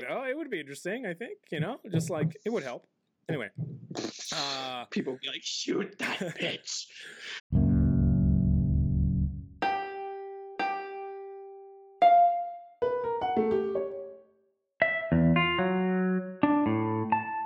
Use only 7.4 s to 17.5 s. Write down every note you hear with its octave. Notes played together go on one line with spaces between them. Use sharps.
D1 C#2 F#2 A#3
G4
G4
F5
B4
A#4
F#5
A3
G4
C#5
E5
E2
F4
F#3
D4
A2
A5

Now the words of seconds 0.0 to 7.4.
though. It would be interesting. I think you know, just like it would help. Anyway, uh, People be like, shoot that bitch.